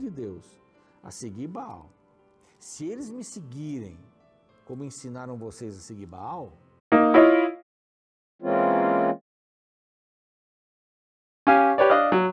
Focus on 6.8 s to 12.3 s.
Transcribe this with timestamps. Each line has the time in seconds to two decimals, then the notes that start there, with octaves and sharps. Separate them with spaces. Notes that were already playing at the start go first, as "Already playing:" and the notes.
6.92 A#3 D#4
7.14 E4 F4 C#5 D#5 F5
8.42 E3 G#3 A#3 C4 C#4 F4
11.47 C#4 G4 F5 G#5
11.78 G4 B4 C#5 D5
11.90 D4 D#5 F5 F#6
12.12 F#3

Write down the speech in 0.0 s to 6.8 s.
de Deus, a seguir Baal. Se eles me seguirem como ensinaram vocês a seguir Baal,